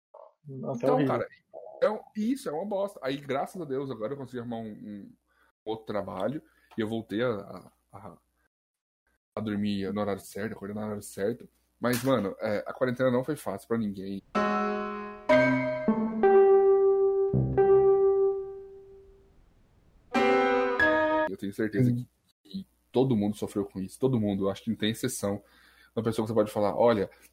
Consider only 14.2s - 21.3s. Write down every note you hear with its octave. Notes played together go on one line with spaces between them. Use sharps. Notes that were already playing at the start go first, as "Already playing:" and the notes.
G#3 F#4 E6
C3 D#5 B5 G6 C7 C#7
A3
G4
C2
G4
B3 C4 G4
D#4 D#5 G#6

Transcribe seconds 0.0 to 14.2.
Nossa, então, é cara, é um, isso é uma bosta. Aí, graças a Deus, agora eu consegui arrumar um, um outro trabalho e eu voltei a, a, a, dormir no horário certo, acordar no horário certo. Mas, mano, é, a quarentena não foi fácil para ninguém.